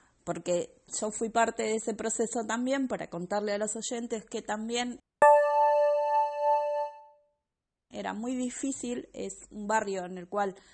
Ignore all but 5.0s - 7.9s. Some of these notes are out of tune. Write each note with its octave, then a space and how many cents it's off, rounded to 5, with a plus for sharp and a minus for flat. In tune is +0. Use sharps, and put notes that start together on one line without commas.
D5 +0 A5 +0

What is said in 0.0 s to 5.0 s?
porque yo fui parte de ese proceso también para contarle a los oyentes que también